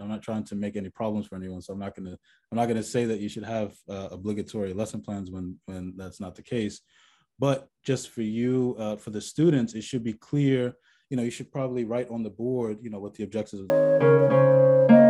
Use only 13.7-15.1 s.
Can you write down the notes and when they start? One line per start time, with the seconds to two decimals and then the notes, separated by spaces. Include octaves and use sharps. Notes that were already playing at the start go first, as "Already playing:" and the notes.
Already playing: D#3 C4 D#4 G#4 C#5
14.00 C#3 C#4 A#4
14.20 C#5
14.30 C#3 C#4 C5
14.89 A#3 D#5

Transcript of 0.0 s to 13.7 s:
I'm not trying to make any problems for anyone. So I'm not gonna. I'm not gonna say that you should have uh, obligatory lesson plans when when that's not the case. But just for you, uh, for the students, it should be clear. You know, you should probably write on the board, you know, what the objectives of